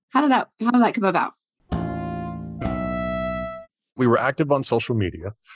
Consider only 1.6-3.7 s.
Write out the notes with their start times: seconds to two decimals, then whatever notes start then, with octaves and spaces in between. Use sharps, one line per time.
1.72 A1 D#2 F4
2.61 B1 A2 E5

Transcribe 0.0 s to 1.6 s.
How did that how did that come about?